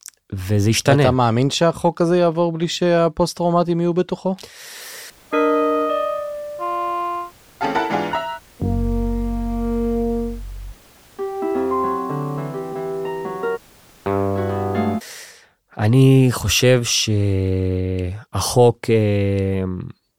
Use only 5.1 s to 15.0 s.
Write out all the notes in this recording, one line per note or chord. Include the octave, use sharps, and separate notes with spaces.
D4 A#4 D#5 B6
D5
F4
A1 C4 C#4 G#4 A4 F5
E4 A4 A#4 F#5 A5 B5
G#2 E3 B3 D4 F4 G#4
E5 A#5 F#6
F#1 A#3
G4
E4
F2
C6
F#3
D3
E3
G4
E3
A#5
F#3
A#4
G2
E4 F#4
B2
G#3 A3 F5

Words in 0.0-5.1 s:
וזה ישתנה. אתה מאמין שהחוק הזה יעבור בלי שהפוסט טראומטיים יהיו בתוכו?